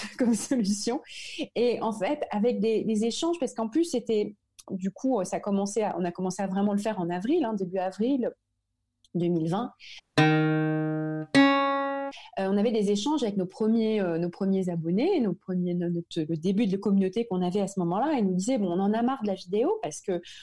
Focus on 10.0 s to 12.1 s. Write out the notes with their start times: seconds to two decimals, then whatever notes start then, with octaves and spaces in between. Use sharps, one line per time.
10.18 D#3
11.35 C#4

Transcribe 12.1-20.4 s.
euh, on avait des échanges avec nos premiers, euh, nos premiers abonnés, nos premiers, notre, le début de la communauté qu'on avait à ce moment-là. Ils nous disaient bon, on en a marre de la vidéo parce que